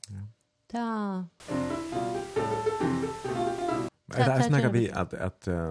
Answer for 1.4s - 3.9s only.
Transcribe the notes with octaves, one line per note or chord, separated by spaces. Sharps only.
F2 C3 F3 D4
E4
B2 G3 F4
G4
A2 G3 A4
A4
A4
F2 C3 E3 G4
A4
B2 A3 G4
F4
G4
F4
B2 G3 E4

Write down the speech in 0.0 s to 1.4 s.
Ja.